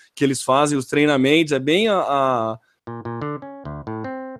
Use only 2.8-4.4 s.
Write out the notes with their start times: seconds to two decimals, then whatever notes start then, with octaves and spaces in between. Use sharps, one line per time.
2.87 A#2
3.05 A#2
3.22 D3
3.42 C#4
3.65 D2
3.87 A2
4.04 C4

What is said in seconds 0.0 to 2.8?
que eles fazem, os treinamentos, é bem a, a